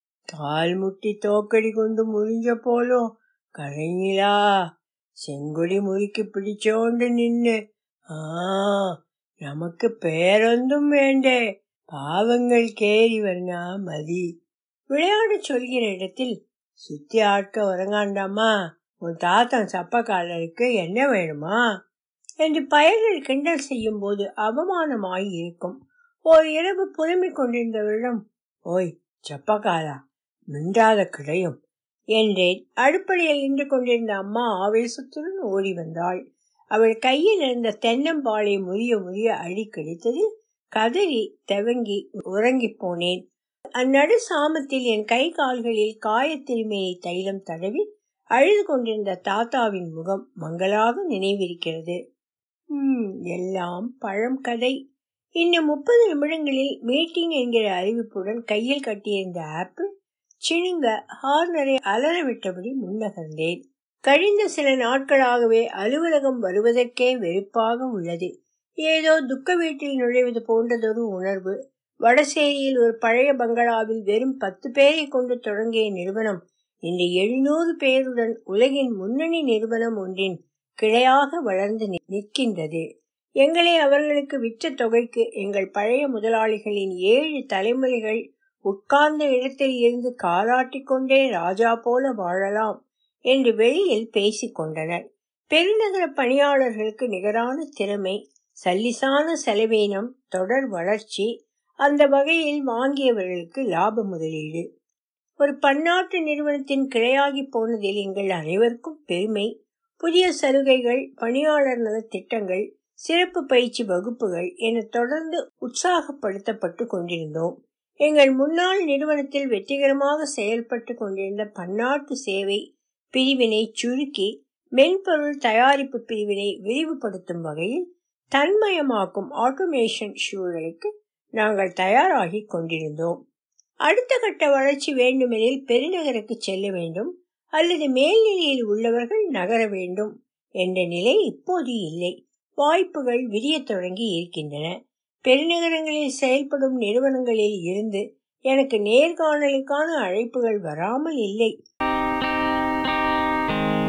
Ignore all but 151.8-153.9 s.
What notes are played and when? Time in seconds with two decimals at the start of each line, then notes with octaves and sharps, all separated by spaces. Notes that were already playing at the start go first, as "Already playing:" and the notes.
Already playing: C4 D#4 G4
152.22 C4 D#4 G4
152.85 C4 D#4 G4
153.48 D#3 G#3 C4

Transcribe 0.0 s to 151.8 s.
கால் முட்டி தோக்கடி கொண்டு முறிஞ்ச போலும் கரைஞிலா செங்கொடி முறுக்கி பிடிச்சோண்டு நின்னு ஆ நமக்கு பேரொந்தும் வேண்டே. பாவங்கள் கேரி வரணா மதி. விளையாட சொல்கிற இடத்தில் சுத்தி ஆட்க உறங்காண்டாமா? உன் தாத்தன் சப்பக்காலருக்கு என்ன வேணுமா? என்று பயலில் கிண்டல் செய்யும் போது அவமானமாய் இருக்கும். ஓர் இரவு புலம்பிக் கொண்டிருந்தவரிடம் ஓய் சப்பக்காலா மிண்டாத கிடையும். என்றேன். அடுப்படையில் நின்று கொண்டிருந்த அம்மா ஆவேசத்துடன் ஓடி வந்தாள். அவள் கையில் இருந்த தென்னம்பாளை முறிய முறிய அடி கிடைத்ததில் கதறி தவங்கி உறங்கி போனேன். அந்நடு சாமத்தில் என் கை கால்களில் காயத்திருமையை தைலம் தடவி அழுது கொண்டிருந்த தாத்தாவின் முகம் மங்களாக நினைவிருக்கிறது. உம் எல்லாம் பழம் கதை. இன்னும் முப்பது நிமிடங்களில் மீட்டிங் என்கிற அறிவிப்புடன் கையில் கட்டியிருந்த ஆப்பிள் சிணுங்க ஹார்னரை அலற விட்டபடி முன்னகர்ந்தேன். கழிந்த சில நாட்களாகவே அலுவலகம் வருவதற்கே வெறுப்பாக உள்ளது. ஏதோ துக்க வீட்டில் நுழைவது போன்றதொரு உணர்வு வடசேரியில் ஒரு பழைய பங்களாவில் வெறும் பத்து பேரை கொண்டு தொடங்கிய நிறுவனம் இந்த எழுநூறு பேருடன் உலகின் முன்னணி நிறுவனம் ஒன்றின் கிளையாக வளர்ந்து நிற்கின்றது. எங்களை அவர்களுக்கு விற்ற தொகைக்கு எங்கள் பழைய முதலாளிகளின் ஏழு தலைமுறைகள் உட்கார்ந்த இடத்தில் இருந்து காலாட்டிக்கொண்டே ராஜா போல வாழலாம் என்று வெளியில் பேசிக் கொண்டனர். பெருநகர பணியாளர்களுக்கு நிகரான திறமை சல்லிசான செலவீனம் தொடர் வளர்ச்சி அந்த வகையில் வாங்கியவர்களுக்கு லாப முதலீடு. ஒரு பன்னாட்டு நிறுவனத்தின் கிளையாகி போனதில் எங்கள் அனைவருக்கும் பெருமை. புதிய சலுகைகள் பணியாளர் நல திட்டங்கள் சிறப்பு பயிற்சி வகுப்புகள் என தொடர்ந்து உற்சாகப்படுத்தப்பட்டு கொண்டிருந்தோம். எங்கள் முன்னாள் நிறுவனத்தில் வெற்றிகரமாக செயல்பட்டு கொண்டிருந்த பன்னாட்டு சேவை பிரிவினை சுருக்கி மென்பொருள் தயாரிப்பு பிரிவினை விரிவுபடுத்தும் வகையில் தன்மயமாக்கும் ஆட்டோமேஷன் சூழலுக்கு நாங்கள் தயாராகி கொண்டிருந்தோம். அடுத்த கட்ட வளர்ச்சி வேண்டுமெனில் பெருநகருக்கு செல்ல வேண்டும். அல்லது மேல்நிலையில் உள்ளவர்கள் நகர வேண்டும் என்ற நிலை இப்போது இல்லை. வாய்ப்புகள் விரிய தொடங்கி இருக்கின்றன. பெருநகரங்களில் செயல்படும் நிறுவனங்களில் இருந்து எனக்கு நேர்காணலுக்கான அழைப்புகள் வராமல் இல்லை.